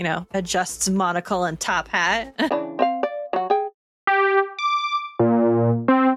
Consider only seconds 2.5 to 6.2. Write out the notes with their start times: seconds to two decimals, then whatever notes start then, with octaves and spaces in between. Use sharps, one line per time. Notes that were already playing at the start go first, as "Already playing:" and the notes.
2.51 C#3 E3 D4
2.79 C4 E5 F5
3.03 D5
3.33 F#3 F#4
3.50 G#4 G5
4.07 G4
4.59 D6
5.19 A#2
5.88 C4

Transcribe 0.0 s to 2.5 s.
You know, adjusts monocle and top hat.